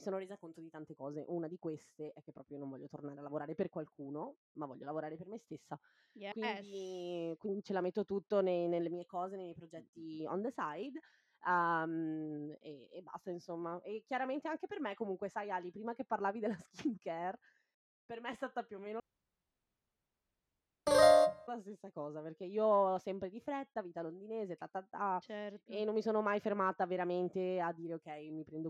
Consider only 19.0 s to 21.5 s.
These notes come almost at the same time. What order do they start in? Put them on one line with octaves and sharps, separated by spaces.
D4 C#5 C5 D#5 F5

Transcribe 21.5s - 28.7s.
la stessa cosa, perché io ho sempre di fretta, vita londinese, ta ta ta, e Certo. non mi sono mai fermata veramente a dire: "Okay, mi prendo